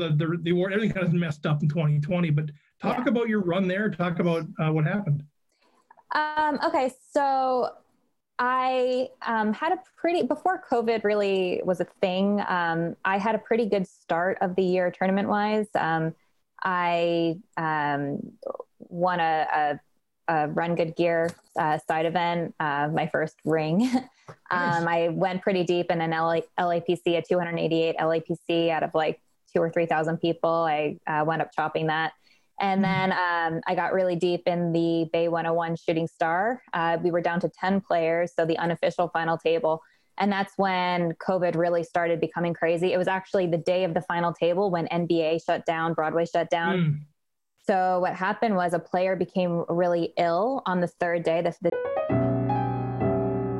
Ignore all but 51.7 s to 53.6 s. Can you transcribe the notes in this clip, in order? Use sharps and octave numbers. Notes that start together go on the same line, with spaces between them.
B4
C#5
D#5
B1 B2 G3 C#4 E5
G#5
G5
B1 B2 G3 C#4 E5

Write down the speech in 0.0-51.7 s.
the the, the award everything kind of messed up in 2020, but talk yeah. about your run there. Talk about uh, what happened. Um, okay, so I um, had a pretty before COVID really was a thing. Um, I had a pretty good start of the year tournament wise. Um, I um, won a, a a Run Good Gear uh, side event, uh, my first ring. um, I went pretty deep in an LA, LAPC, a 288 LAPC out of like two or 3,000 people. I uh, went up chopping that. And mm-hmm. then um, I got really deep in the Bay 101 Shooting Star. Uh, we were down to 10 players, so the unofficial final table. And that's when COVID really started becoming crazy. It was actually the day of the final table when NBA shut down, Broadway shut down. Mm so what happened was a player became really ill on the third day, the, the